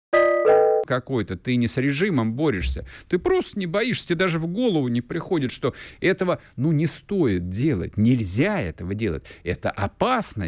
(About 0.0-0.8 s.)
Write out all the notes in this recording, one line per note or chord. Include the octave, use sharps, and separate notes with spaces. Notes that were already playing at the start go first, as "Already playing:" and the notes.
F4 D5 D#5 D#6 B6
A4 B4 D#5 G5